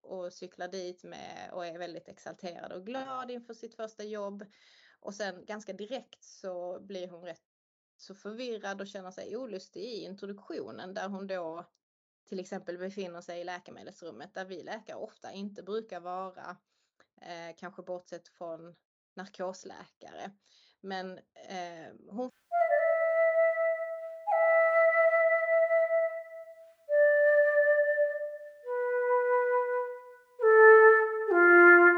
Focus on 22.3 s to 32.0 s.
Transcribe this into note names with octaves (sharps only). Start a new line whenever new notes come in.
F5
E5
D5
E5
G#5
E5
D5
B4
B4
A4
G#4
F4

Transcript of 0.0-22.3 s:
och cyklar dit med och är väldigt exalterad och glad inför sitt första jobb. Och sen ganska direkt så blir hon rätt så förvirrad och känner sig olustig i introduktionen där hon då till exempel befinner sig i läkemedelsrummet där vi läkare ofta inte brukar vara, eh, kanske bortsett från narkosläkare. Men eh, hon